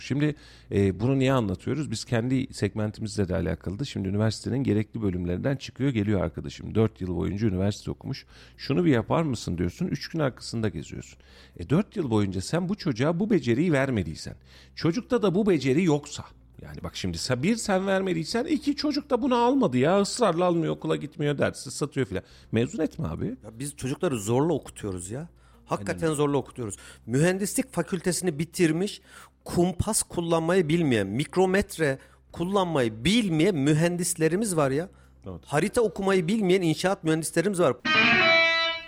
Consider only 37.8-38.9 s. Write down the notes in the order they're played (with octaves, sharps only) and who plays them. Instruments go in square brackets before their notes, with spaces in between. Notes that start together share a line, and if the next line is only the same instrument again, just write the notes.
[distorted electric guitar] D#4
A3
A#3
F#4
E4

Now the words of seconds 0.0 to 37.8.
Şimdi e, bunu niye anlatıyoruz? Biz kendi segmentimizle de alakalı. Şimdi üniversitenin gerekli bölümlerinden çıkıyor geliyor arkadaşım. 4 yıl boyunca üniversite okumuş. Şunu bir yapar mısın diyorsun. 3 gün arkasında geziyorsun. E 4 yıl boyunca sen bu çocuğa bu beceriyi vermediysen, çocukta da bu beceri yoksa, yani bak şimdi bir sen vermediysen iki çocuk da bunu almadı ya ısrarla almıyor okula gitmiyor dersi satıyor filan. Mezun etme abi. Ya biz çocukları zorla okutuyoruz ya. Hakikaten zorla okutuyoruz. Mühendislik fakültesini bitirmiş, kumpas kullanmayı bilmeyen, mikrometre kullanmayı bilmeyen mühendislerimiz var ya. Evet. Harita okumayı bilmeyen inşaat mühendislerimiz var.